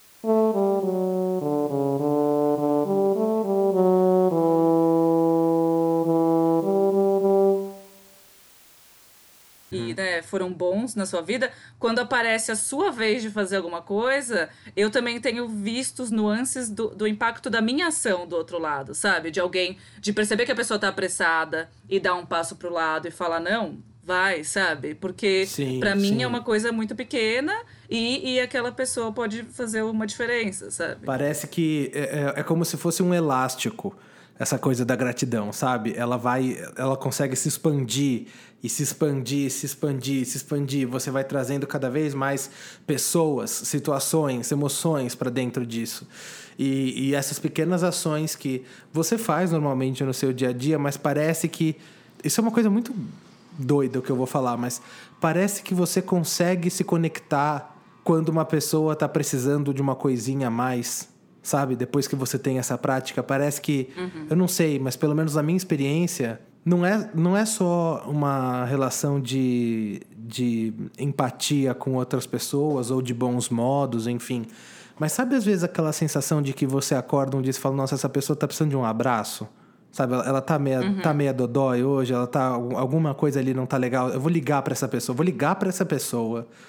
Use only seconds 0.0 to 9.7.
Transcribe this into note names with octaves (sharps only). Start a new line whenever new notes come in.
A3
G3
F#3
D3
C#3
D3
D3
G3
A3
G3
F#3
E3
E3
G3
G3
G3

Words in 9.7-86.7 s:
e né, foram bons na sua vida, quando aparece a sua vez de fazer alguma coisa, eu também tenho visto os nuances do, do impacto da minha ação do outro lado, sabe? De alguém, de perceber que a pessoa tá apressada e dar um passo pro lado e falar, não, vai, sabe? Porque para mim é uma coisa muito pequena e, e aquela pessoa pode fazer uma diferença, sabe? Parece que é, é, é como se fosse um elástico essa coisa da gratidão, sabe? Ela vai, ela consegue se expandir e se expandir, se expandir, se expandir. Você vai trazendo cada vez mais pessoas, situações, emoções para dentro disso. E, e essas pequenas ações que você faz normalmente no seu dia a dia, mas parece que isso é uma coisa muito doida o que eu vou falar, mas parece que você consegue se conectar quando uma pessoa está precisando de uma coisinha a mais, sabe? Depois que você tem essa prática, parece que, uhum. eu não sei, mas pelo menos na minha experiência, não é, não é só uma relação de, de empatia com outras pessoas ou de bons modos, enfim. Mas sabe às vezes aquela sensação de que você acorda um dia e fala, nossa, essa pessoa está precisando de um abraço? Sabe, ela, ela tá meia, uhum. tá meia dodói hoje, ela tá. Alguma coisa ali não tá legal. Eu vou ligar para essa pessoa, vou ligar para essa pessoa,